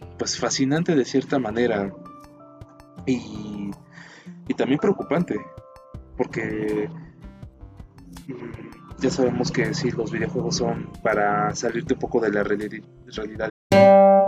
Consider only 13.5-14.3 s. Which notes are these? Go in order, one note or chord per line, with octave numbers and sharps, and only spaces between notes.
G3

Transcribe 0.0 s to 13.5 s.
pues fascinante de cierta manera y, y también preocupante, porque ya sabemos que sí, los videojuegos son para salirte un poco de la reali- realidad